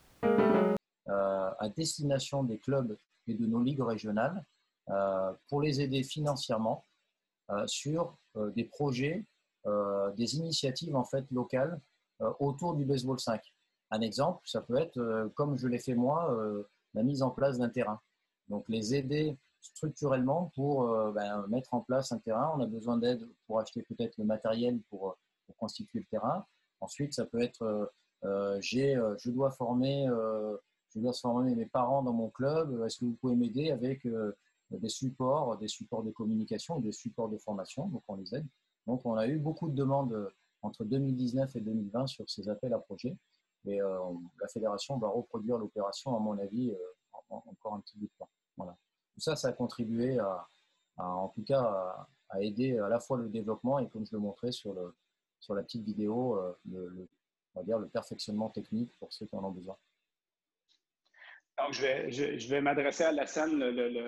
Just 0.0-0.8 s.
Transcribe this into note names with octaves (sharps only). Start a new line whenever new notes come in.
G#3 A#3
G3 A3
G3
F#3 G#3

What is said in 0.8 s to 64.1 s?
euh, à destination des clubs et de nos ligues régionales euh, pour les aider financièrement euh, sur des projets, des initiatives en fait locales autour du baseball 5. Un exemple, ça peut être, comme je l'ai fait moi, la mise en place d'un terrain. Donc les aider structurellement pour ben, mettre en place un terrain. On a besoin d'aide pour acheter peut-être le matériel pour, constituer le terrain. Ensuite, ça peut être euh, j'ai, je dois former je dois former mes parents dans mon club. Est-ce que vous pouvez m'aider avec euh, des supports, des supports de communication, des supports de formation? Donc, on les aide. Donc, on a eu beaucoup de demandes euh, entre 2019 et 2020 sur ces appels à projets. Et euh, la fédération va reproduire l'opération, à mon avis, encore un petit bout de temps. Voilà. Tout ça, ça a contribué à, en tout cas, à, aider à la fois le développement et, comme je le montrais sur, la petite vidéo, le, on va dire le perfectionnement technique pour ceux qui en ont besoin. Donc, je vais, m'adresser à la scène,